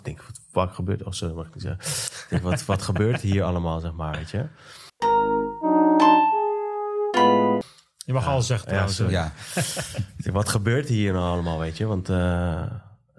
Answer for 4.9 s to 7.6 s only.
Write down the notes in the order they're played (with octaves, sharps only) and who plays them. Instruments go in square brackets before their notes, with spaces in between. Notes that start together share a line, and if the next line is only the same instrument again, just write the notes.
[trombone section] G#1 A#4 [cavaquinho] A#5
[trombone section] F#3 D4 D#4
[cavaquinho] A5 C6
[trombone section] G#4
[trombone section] A2 G#3 B3 [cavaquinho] F4 B5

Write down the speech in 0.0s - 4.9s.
Ik denk, wat, wat gebeurt? Oh, sorry, mag ik niet zeggen. Denk, wat, wat gebeurt hier allemaal, zeg maar, weet je?